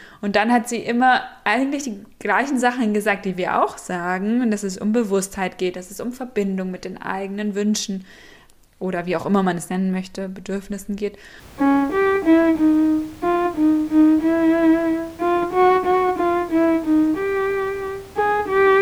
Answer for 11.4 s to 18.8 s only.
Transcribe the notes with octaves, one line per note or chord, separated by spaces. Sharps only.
C#4
G4
E4
D#4
F4
D#4
D#4
E4
F4
F#4
F#4
F4
E4
D#4
G4
G#4
G4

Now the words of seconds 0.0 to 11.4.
Und dann hat sie immer eigentlich die gleichen Sachen gesagt, die wir auch sagen, dass es um Bewusstheit geht, dass es um Verbindung mit den eigenen Wünschen oder wie auch immer man es nennen möchte, Bedürfnissen geht.